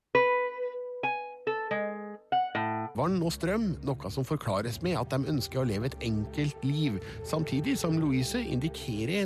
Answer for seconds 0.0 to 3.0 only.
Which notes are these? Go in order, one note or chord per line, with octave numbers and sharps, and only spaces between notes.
B4
G#5
A4
G#3
F#5
A2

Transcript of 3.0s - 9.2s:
vann og strøm, noe som forklares med at de ønsker å leve et enkelt liv, samtidig som Louise indikerer